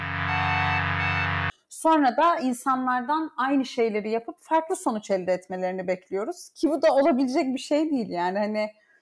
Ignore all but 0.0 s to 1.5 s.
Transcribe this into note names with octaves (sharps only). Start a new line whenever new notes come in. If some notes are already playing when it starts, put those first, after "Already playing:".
Already playing: F#2 C#3 E3
F#5 A5
F#5 A5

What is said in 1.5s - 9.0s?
Sonra da insanlardan aynı şeyleri yapıp farklı sonuç elde etmelerini bekliyoruz. Ki bu da olabilecek bir şey değil yani hani